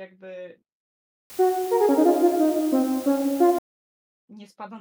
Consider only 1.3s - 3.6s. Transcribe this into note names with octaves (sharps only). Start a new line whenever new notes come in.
F#4
A#4
G#4
C#4
D#4
F4
F4
D#4
C4
C#4
F4